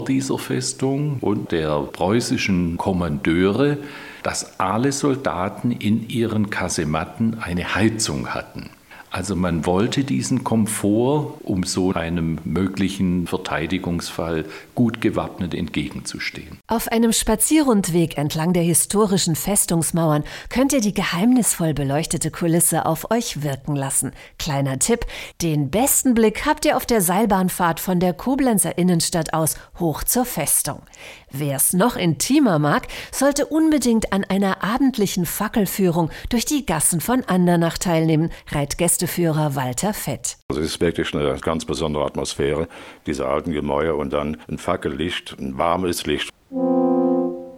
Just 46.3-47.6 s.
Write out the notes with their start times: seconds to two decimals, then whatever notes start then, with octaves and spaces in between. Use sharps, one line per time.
46.53 F3 B3 C4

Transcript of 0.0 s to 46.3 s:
dieser Festung und der preußischen Kommandeure, dass alle Soldaten in ihren Kasematten eine Heizung hatten. Also man wollte diesen Komfort, um so einem möglichen Verteidigungsfall gut gewappnet entgegenzustehen. Auf einem Spazierrundweg entlang der historischen Festungsmauern könnt ihr die geheimnisvoll beleuchtete Kulisse auf euch wirken lassen. Kleiner Tipp, den besten Blick habt ihr auf der Seilbahnfahrt von der Koblenzer Innenstadt aus hoch zur Festung. Wer es noch intimer mag, sollte unbedingt an einer abendlichen Fackelführung durch die Gassen von Andernach teilnehmen, reit Gäste Gästeführer Walter Fett. Also es ist wirklich eine ganz besondere Atmosphäre, diese alten Gemäuer und dann ein Fackellicht, ein warmes Licht